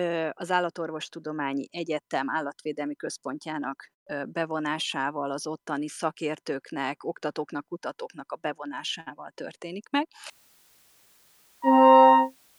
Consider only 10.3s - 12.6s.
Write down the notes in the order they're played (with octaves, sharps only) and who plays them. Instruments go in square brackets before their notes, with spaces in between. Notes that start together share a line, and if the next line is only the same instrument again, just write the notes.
[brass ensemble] C4 A#5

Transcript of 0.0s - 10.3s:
az Állatorvostudományi Egyetem állatvédelmi központjának bevonásával, az ottani szakértőknek, oktatóknak, kutatóknak a bevonásával történik meg.